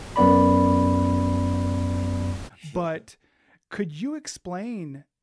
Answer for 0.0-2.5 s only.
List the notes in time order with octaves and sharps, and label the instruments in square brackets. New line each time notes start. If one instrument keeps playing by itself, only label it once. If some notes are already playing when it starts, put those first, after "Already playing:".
[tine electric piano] F#2 B3 D5 B5